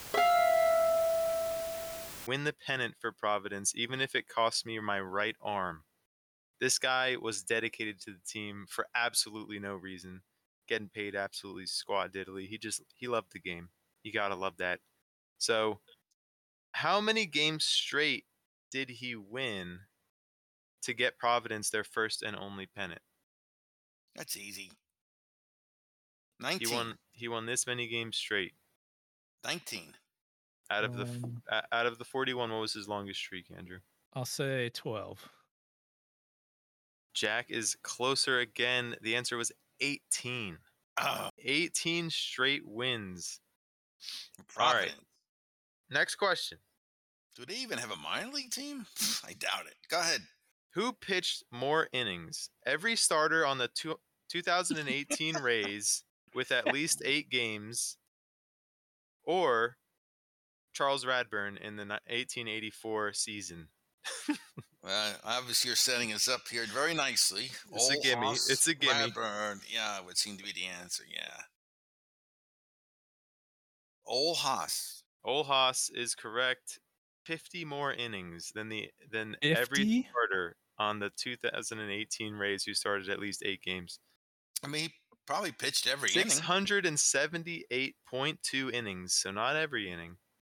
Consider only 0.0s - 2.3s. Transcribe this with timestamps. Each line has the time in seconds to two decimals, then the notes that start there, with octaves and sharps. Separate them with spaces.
0.14 E5 F5